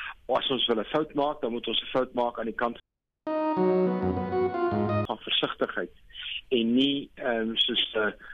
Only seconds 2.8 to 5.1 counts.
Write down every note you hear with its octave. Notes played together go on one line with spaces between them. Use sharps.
D#4
F#3
B3
F#2
B3
F#4
F4
G#2
D#5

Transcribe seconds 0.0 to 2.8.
As ons wil 'n fout maak, dan moet ons 'n fout maak aan die kant